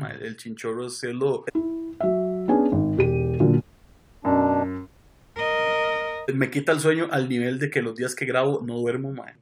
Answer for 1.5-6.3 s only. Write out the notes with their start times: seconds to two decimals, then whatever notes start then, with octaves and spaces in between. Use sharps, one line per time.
1.55 E4
2.00 F#3 E5
2.48 B3 C#4 D4 G#4 G#5
2.72 G#1
2.97 E1 G4 D#7
3.40 A#2 D3 F#3
4.25 F#2 B2 D4
5.37 A#4 D#5